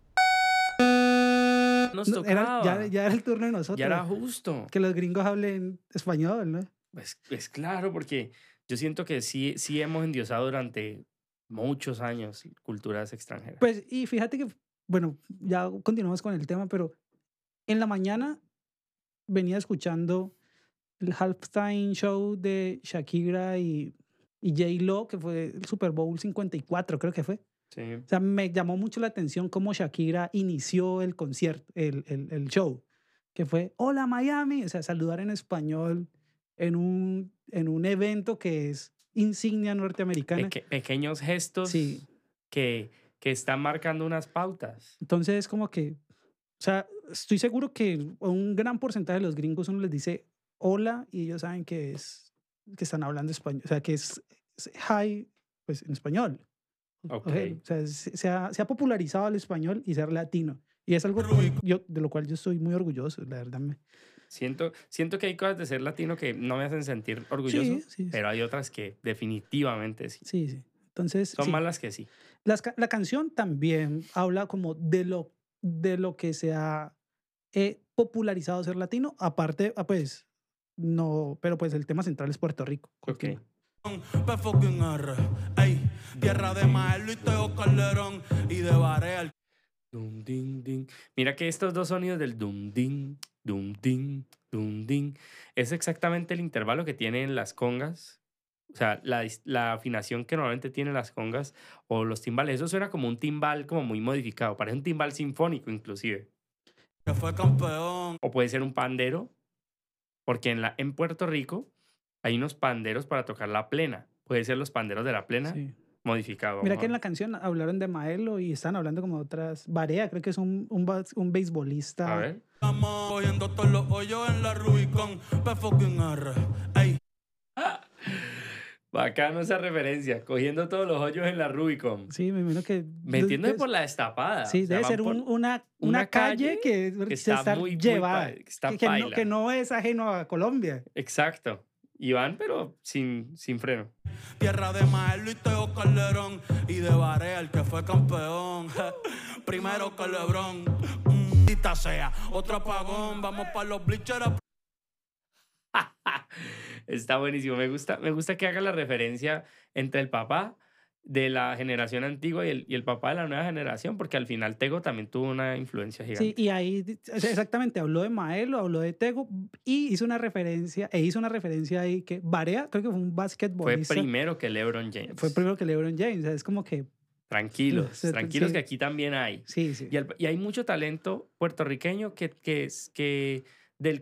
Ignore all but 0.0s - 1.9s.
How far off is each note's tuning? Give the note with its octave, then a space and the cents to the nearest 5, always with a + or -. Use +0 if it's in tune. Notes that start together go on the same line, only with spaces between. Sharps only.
F#5 +20
B3 +5